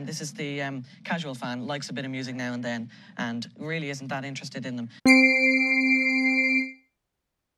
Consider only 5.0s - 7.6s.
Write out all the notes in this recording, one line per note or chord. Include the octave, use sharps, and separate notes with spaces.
C4 C7 D7